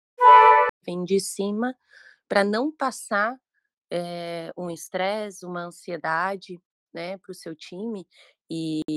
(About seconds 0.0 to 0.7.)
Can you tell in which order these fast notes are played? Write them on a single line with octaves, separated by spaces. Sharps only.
B4 A4 D5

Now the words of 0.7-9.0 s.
vêm de cima para não passar é, um estresse, uma ansiedade, né, para o seu time. E